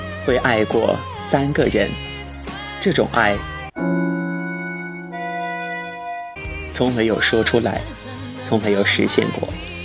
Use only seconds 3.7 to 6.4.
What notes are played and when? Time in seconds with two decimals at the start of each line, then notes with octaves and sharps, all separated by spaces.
3.76 F3 C#4 E4 F#5
5.12 B4 F5
5.89 F5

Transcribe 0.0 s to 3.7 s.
会爱过三个人，这种爱